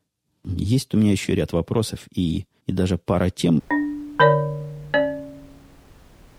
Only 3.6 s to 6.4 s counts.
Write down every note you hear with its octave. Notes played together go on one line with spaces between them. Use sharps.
D4
D3 A#4 C#5 D5
C#4 D5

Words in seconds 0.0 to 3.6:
Есть у меня еще ряд вопросов и, и даже пара тем.